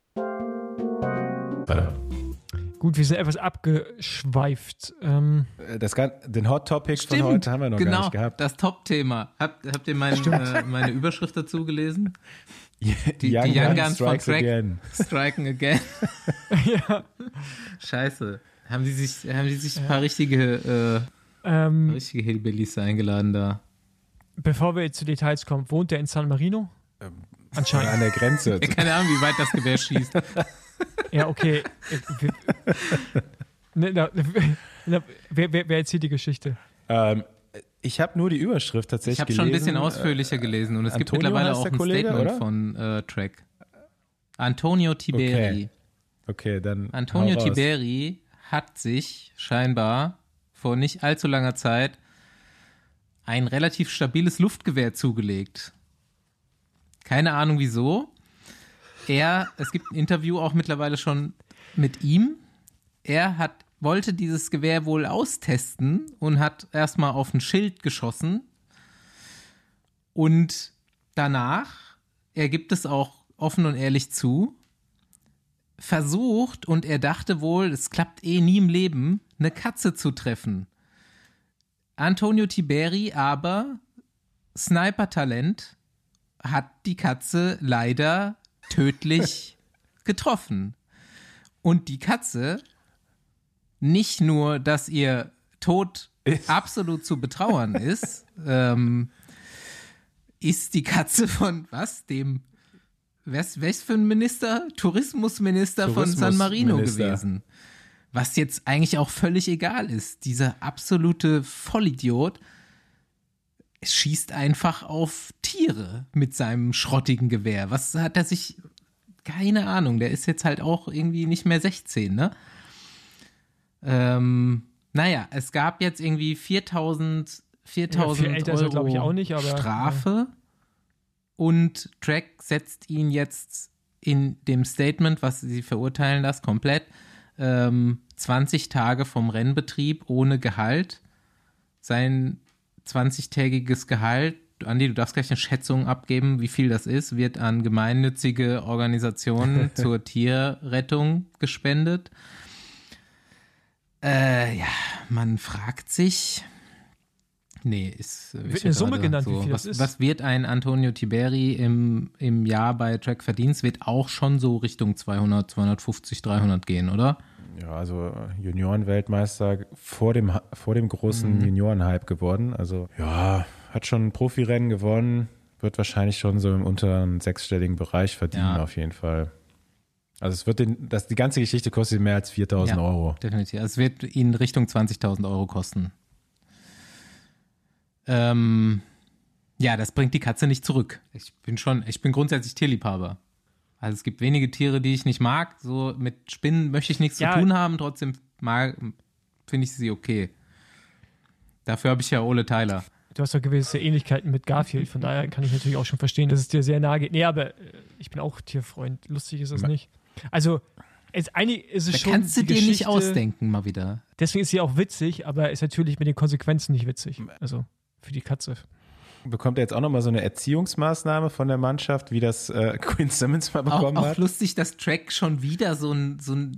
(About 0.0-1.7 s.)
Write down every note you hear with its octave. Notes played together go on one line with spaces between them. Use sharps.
A3 G4 C5 F5
A#3
A3 A#3 F#4
C3 G3 C5 D#5 F#5
F#3 C4 F#4
C#4 D4